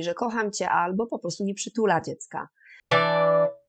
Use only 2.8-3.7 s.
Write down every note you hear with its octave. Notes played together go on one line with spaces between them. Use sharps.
E3 D4 D5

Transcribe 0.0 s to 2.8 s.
że kocham cię, albo po prostu nie przytula dziecka.